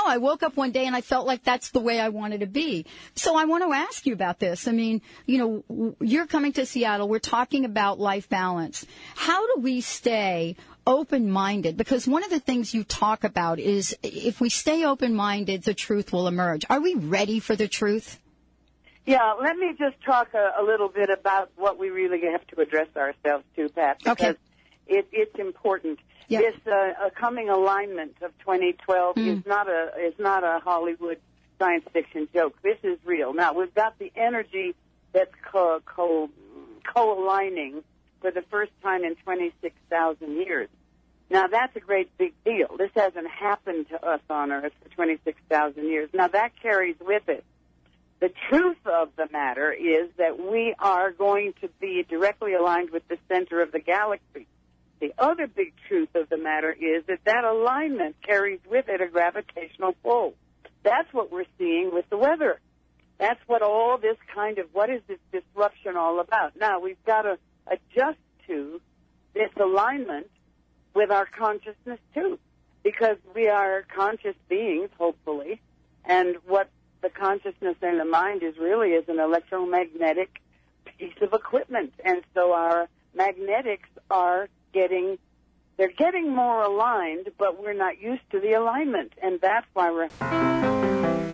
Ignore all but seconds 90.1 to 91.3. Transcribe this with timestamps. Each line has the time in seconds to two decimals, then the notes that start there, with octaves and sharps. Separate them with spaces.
90.21 F1
90.31 E4
90.41 C3
90.62 G#2 C4
90.83 G3
91.03 E3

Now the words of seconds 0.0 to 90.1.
I woke up one day and I felt like that's the way I wanted to be. So I want to ask you about this. I mean, you know, you're coming to Seattle. We're talking about life balance. How do we stay open minded because one of the things you talk about is if we stay open minded, the truth will emerge. Are we ready for the truth? Yeah, let me just talk a, a little bit about what we really have to address ourselves to, Pat, because Okay. it, it's important. Yeah. This uh, coming alignment of 2012 Mm. is not a is not a Hollywood science fiction joke. This is real. Now we've got the energy that's co co co-aligning for the first time in 26,000 years. Now that's a great big deal. This hasn't happened to us on Earth for 26,000 years. Now that carries with it the truth of the matter is that we are going to be directly aligned with the center of the galaxy. The other big truth of the matter is that that alignment carries with it a gravitational pull. That's what we're seeing with the weather. That's what all this kind of, what is this disruption all about? Now, we've got to adjust to this alignment with our consciousness too, because we are conscious beings, hopefully, and what the consciousness and the mind is really is an electromagnetic piece of equipment, and so our magnetics are getting they're getting more aligned, but we're not used to the alignment, and that's why we're